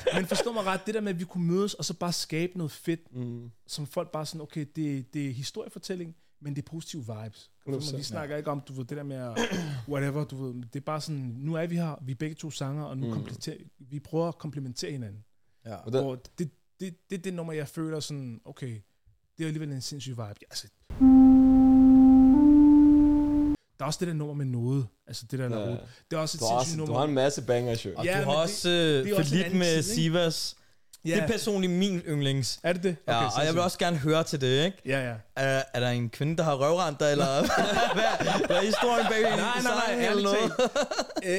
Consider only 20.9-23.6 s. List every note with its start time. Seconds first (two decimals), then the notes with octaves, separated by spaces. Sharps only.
21.00 C4
22.34 D4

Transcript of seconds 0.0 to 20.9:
Men forstå mig ret, det der med, at vi kunne mødes, og så bare skabe noget fedt, Mm. som folk bare sådan, okay, det, det er historiefortælling, men det er positive vibes. 100%, Vi snakker ikke om, du ved, det der med, at- whatever, du ved, det er bare sådan, nu er vi her, vi er begge to sanger, og nu Mm. vi prøver at komplementere hinanden. Ja. Og Og det, det, det er det nummer, jeg føler sådan, okay, det er alligevel en sindssyg vibe. Altså,